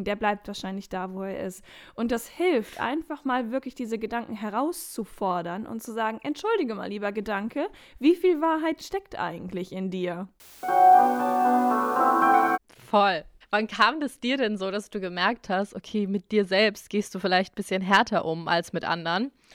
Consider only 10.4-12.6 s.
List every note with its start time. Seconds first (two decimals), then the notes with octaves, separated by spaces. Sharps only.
10.63 F#5
10.68 F#3 G5
10.93 B3 D4 G5
11.19 F#3 A5
11.45 B3 D4
11.71 A3
11.96 C4 E4
12.21 A3 G5
12.34 F#5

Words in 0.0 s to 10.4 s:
Der bleibt wahrscheinlich da, wo er ist. Und das hilft, einfach mal wirklich diese Gedanken herauszufordern und zu sagen, entschuldige mal, lieber Gedanke, wie viel Wahrheit steckt eigentlich in dir?